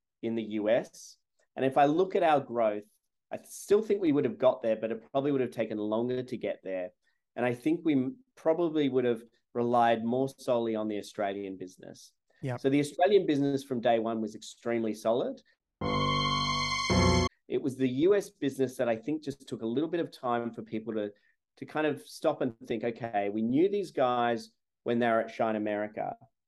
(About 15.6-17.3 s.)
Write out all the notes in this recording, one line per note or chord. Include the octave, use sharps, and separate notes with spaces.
G1 C6 C#6 C7
B1 F2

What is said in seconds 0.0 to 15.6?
in the US. And if I look at our growth, I still think we would have got there, but it probably would have taken longer to get there. And I think we probably would have relied more solely on the Australian business. Yeah. So the Australian business from day one was extremely solid.